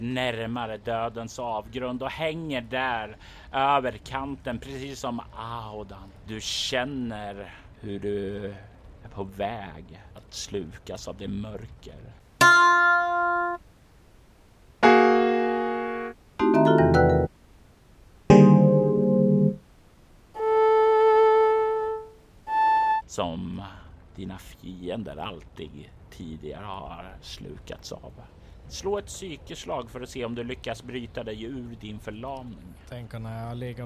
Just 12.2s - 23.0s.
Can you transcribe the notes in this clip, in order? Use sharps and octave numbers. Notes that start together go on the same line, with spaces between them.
F4
A#3 F#4 G#4
A3 C4 D#4 E4 F#4 G4
D#3 C4 E5 A#5
F4 F#4 A4 A#5
E2 C3 E3 A#6
B4 D5 F#5 G5 E6 F#6
A#4
D3 D#3 G3 A#3 G#4 C5
A4
A5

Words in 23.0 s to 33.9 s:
som dina fiender alltid tidigare har slukats av. Slå ett psykeslag för att se om du lyckas bryta dig ur din förlamning. Tänker när jag ligger